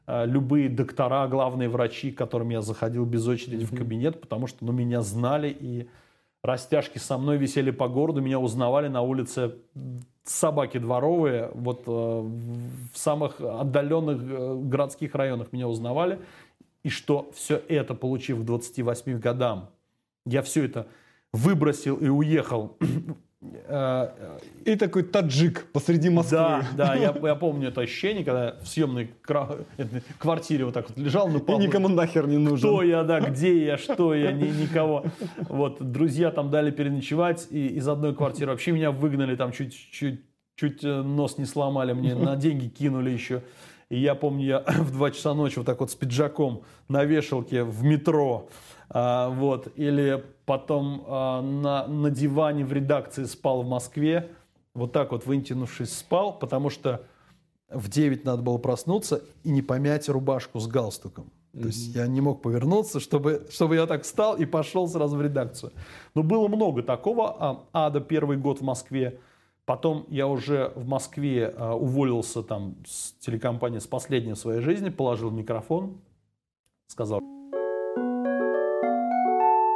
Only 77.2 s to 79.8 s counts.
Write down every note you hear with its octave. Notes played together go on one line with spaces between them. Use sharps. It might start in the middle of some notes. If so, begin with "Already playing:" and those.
Already playing: C#4
F#4 A4 C#5
B3 B4
C#5
F#4 A4
D5
B3 F5
F#5
F#4 A4
A5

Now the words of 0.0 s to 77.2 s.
любые доктора, главные врачи, к которым я заходил без очереди угу. в кабинет, потому что ну, меня знали и растяжки со мной висели по городу, меня узнавали на улице собаки дворовые, вот э, в самых отдаленных э, городских районах меня узнавали, и что все это, получив к 28 годам, я все это выбросил и уехал и такой таджик посреди Москвы. Да, да, я, я помню это ощущение, когда в съемной квартире вот так вот лежал полу. И никому нахер не нужен. Кто я, да, где я, что я, ни, никого. Вот, друзья там дали переночевать, и из одной квартиры вообще меня выгнали, там чуть-чуть чуть э, нос не сломали, мне на деньги кинули еще. И я помню, я в 2 часа ночи вот так вот с пиджаком на вешалке в метро, а, вот, или потом а, на, на диване в редакции спал в Москве, вот так вот вытянувшись спал, потому что в 9 надо было проснуться и не помять рубашку с галстуком. То есть я не мог повернуться, чтобы, чтобы я так встал и пошел сразу в редакцию. Но было много такого. А, ада первый год в Москве. Потом я уже в Москве а, уволился там с телекомпании с последней в своей жизни, положил микрофон, сказал,